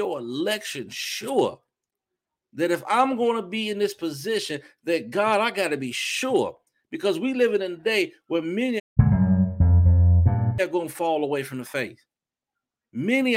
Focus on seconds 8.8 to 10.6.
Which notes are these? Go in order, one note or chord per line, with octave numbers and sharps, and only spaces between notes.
A#2 D3 G#3
F#2 G3
F2
F2
G2 A#2